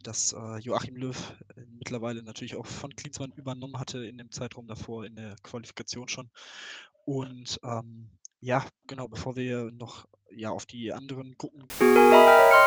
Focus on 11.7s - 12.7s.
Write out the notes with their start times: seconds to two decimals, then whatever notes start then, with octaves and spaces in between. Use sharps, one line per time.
11.81 B3 F#4 G#4
11.96 A#4 G#5
12.11 A#4 D#5 E5 A#5 B5
12.27 G5 F6
12.39 C#5
12.51 D#5 C6 F6 C#7